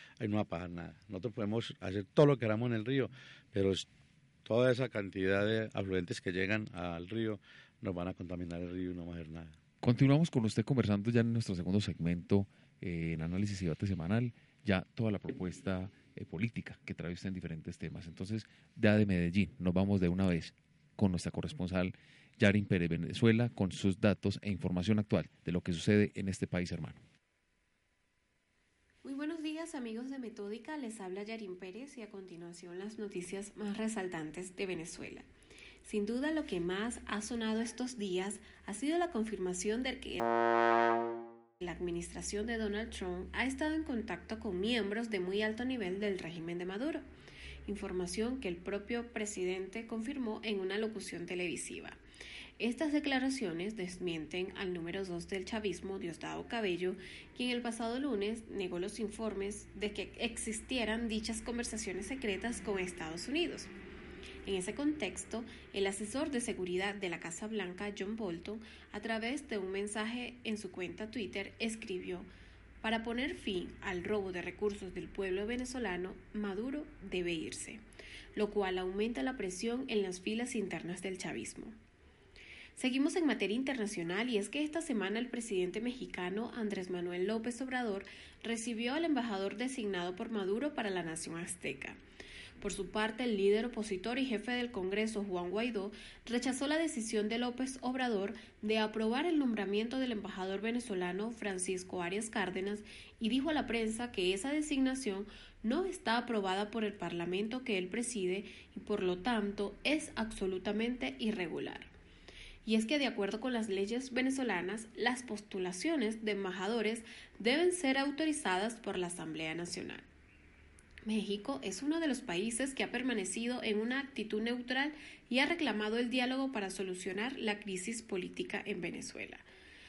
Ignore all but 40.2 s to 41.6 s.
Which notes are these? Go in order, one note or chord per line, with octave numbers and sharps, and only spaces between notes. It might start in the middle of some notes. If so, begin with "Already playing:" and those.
Already playing: A#2